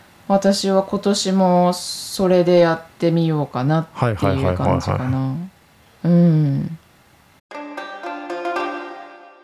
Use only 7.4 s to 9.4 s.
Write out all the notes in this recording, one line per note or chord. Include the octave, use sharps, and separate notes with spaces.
G#3 D4
G3 G4
D4 F4
F3 F4
F4
G#3 D4 G4